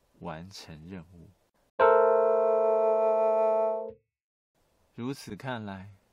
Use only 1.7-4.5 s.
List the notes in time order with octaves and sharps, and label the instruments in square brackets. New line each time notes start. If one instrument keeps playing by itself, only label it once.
[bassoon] A3 [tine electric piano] A4 A#4 C5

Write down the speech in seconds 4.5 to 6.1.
如此看来，